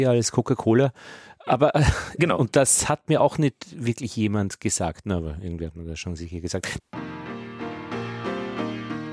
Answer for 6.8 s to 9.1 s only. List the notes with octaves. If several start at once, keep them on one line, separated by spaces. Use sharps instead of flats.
F2 C3 D#3 A#3
A#2 G3 A#3
G1 G2 D#3 A#3 F4
A#1 A#2 A#3 G4
C2 A#2 G3 C4 F4
A#2 G3 A#3 D#4
D#3 A#3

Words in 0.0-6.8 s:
als Coca-Cola. Aber äh, genau. Und das hat mir auch nicht wirklich jemand gesagt. Na, aber irgendwie hat man das schon sicher gesagt.